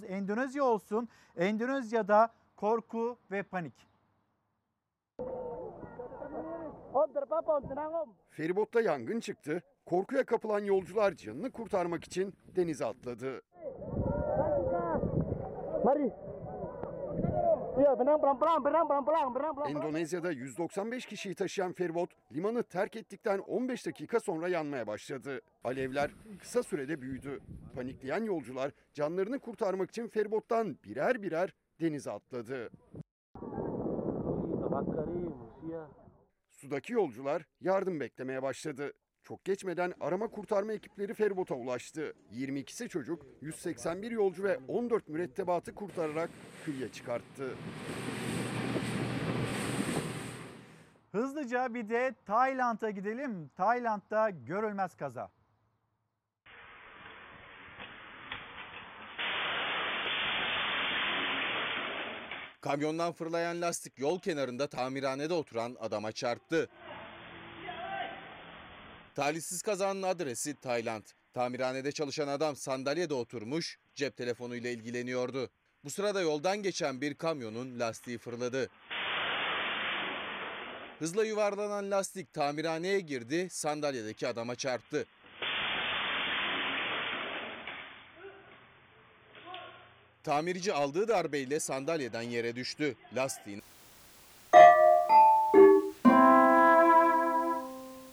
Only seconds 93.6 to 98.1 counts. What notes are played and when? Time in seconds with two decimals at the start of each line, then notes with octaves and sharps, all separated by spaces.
94.53 F4 D#5 F5 C#6 D6
95.09 A5
95.54 D#4 G4
96.05 C4 E4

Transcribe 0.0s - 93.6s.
Endonezya olsun. Endonezya'da korku ve panik. Feribotta yangın çıktı. Korkuya kapılan yolcular canını kurtarmak için denize atladı. Endonezya'da 195 kişiyi taşıyan feribot limanı terk ettikten 15 dakika sonra yanmaya başladı. Alevler kısa sürede büyüdü. Panikleyen yolcular canlarını kurtarmak için feribottan birer birer denize atladı. Sudaki yolcular yardım beklemeye başladı. Çok geçmeden arama kurtarma ekipleri feribota ulaştı. 22'si çocuk, 181 yolcu ve 14 mürettebatı kurtararak kıyıya çıkarttı. Hızlıca bir de Tayland'a gidelim. Tayland'da görülmez kaza. Kamyondan fırlayan lastik yol kenarında tamirhanede oturan adama çarptı. Talihsiz kazanın adresi Tayland. Tamirhanede çalışan adam sandalyede oturmuş, cep telefonuyla ilgileniyordu. Bu sırada yoldan geçen bir kamyonun lastiği fırladı. Hızla yuvarlanan lastik tamirhaneye girdi, sandalyedeki adama çarptı. Tamirci aldığı darbeyle sandalyeden yere düştü. Lastiğin